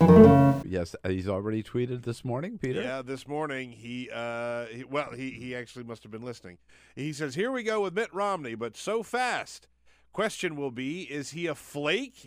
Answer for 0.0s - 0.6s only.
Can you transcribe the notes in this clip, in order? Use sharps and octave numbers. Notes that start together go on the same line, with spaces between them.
E3
D#3
A3
C#3